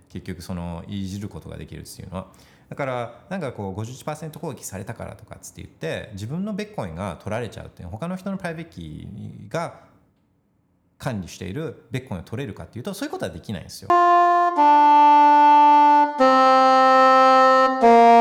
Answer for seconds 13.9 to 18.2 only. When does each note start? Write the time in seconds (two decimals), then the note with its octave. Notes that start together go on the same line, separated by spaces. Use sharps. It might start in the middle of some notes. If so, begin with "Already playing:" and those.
Already playing: F4
14.57 D4
16.19 C4
17.82 A#3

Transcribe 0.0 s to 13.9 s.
結局そのいじることができるっていうのは。だからなんかこう51%攻撃されたからとかっつって言って自分のビットコインが取られちゃうっていう他の人の private key が 管理しているビットコインを取れるかっていうとそういうことはできないんですよ。